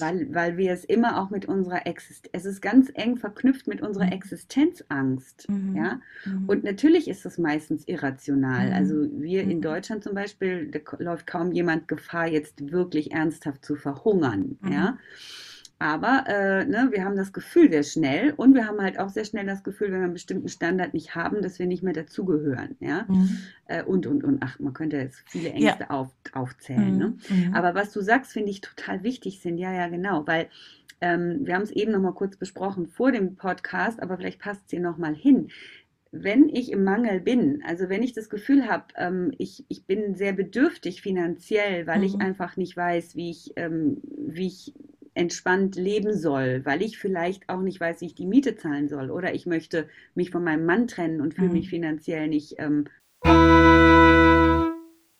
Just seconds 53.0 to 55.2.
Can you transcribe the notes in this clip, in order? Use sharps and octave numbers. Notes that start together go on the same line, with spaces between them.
D#2 E4 B4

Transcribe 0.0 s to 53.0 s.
Weil, weil wir es immer auch mit unserer Existenz, es ist ganz eng verknüpft mit unserer mhm. Existenzangst. Mhm. Ja? Mhm. Und natürlich ist es meistens irrational. Mhm. Also wir in mhm. Deutschland zum Beispiel, da läuft kaum jemand Gefahr, jetzt wirklich ernsthaft zu verhungern. Ja. Aber äh, ne, wir haben das Gefühl sehr schnell und wir haben halt auch sehr schnell das Gefühl, wenn wir einen bestimmten Standard nicht haben, dass wir nicht mehr dazugehören. Ja? Mhm. Äh, und, und, und. Ach, man könnte jetzt viele Ängste ja. auf, aufzählen. Mhm. Ne? Mhm. Aber was du sagst, finde ich total wichtig sind. Ja, ja, genau. Weil ähm, wir haben es eben noch mal kurz besprochen vor dem Podcast, aber vielleicht passt es hier noch mal hin wenn ich im Mangel bin, also wenn ich das Gefühl habe, ähm, ich, ich bin sehr bedürftig finanziell, weil mhm. ich einfach nicht weiß, wie ich, ähm, wie ich entspannt leben soll, weil ich vielleicht auch nicht weiß, wie ich die Miete zahlen soll oder ich möchte mich von meinem Mann trennen und fühle mhm. mich finanziell nicht ähm,